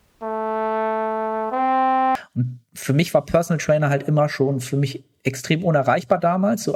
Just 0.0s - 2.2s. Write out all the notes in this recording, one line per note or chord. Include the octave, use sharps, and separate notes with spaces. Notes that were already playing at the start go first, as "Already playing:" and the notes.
A3
C4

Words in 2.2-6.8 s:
Und für mich war Personal Trainer halt immer schon für mich extrem unerreichbar damals, so